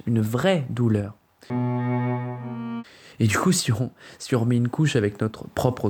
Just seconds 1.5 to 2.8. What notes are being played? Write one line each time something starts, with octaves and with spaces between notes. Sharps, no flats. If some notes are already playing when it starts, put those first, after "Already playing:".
Already playing: B2
A#3